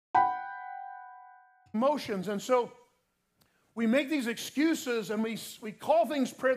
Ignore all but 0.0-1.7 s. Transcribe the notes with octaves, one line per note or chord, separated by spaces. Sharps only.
F#5 G5 B5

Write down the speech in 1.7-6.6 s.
motions. And so we make these excuses and we, we call things prayer